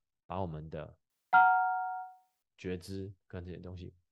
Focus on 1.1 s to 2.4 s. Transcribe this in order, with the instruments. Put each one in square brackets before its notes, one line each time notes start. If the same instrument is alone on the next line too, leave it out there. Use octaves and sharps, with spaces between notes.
[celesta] F#5 A#5 F6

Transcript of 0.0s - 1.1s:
把我们的